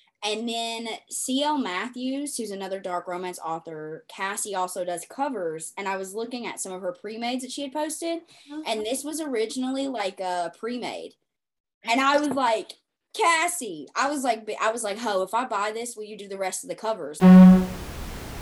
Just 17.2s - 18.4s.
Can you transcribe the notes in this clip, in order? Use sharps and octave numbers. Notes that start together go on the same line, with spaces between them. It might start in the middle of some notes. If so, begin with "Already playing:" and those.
F#3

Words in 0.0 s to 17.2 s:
And then C.L. Matthews, who's another dark romance author, Cassie also does covers. And I was looking at some of her pre-mades that she had posted, and this was originally like a pre-made. And I was like, Cassie, I was like, I was like, ho, if I buy this, will you do the rest of the covers?